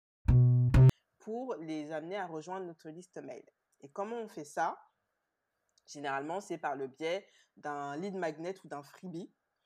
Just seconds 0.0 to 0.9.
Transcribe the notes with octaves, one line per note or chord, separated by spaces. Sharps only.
B2
C3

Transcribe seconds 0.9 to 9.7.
pour les amener à rejoindre notre liste mail. Et comment on fait ça? Généralement, c'est par le biais d'un lead magnet ou d'un freebie